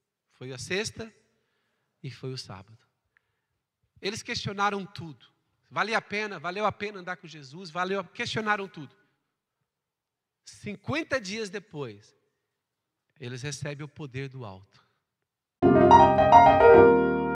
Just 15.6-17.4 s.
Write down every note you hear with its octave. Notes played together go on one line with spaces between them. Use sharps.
F2 C3 G3 F4
D#4
F4
A#5
D#5 G5
D#5 G5
F5 A#5
D#5 G5
A#4 D#5
G4
D#2 D#3 G3 C4 F4 A#4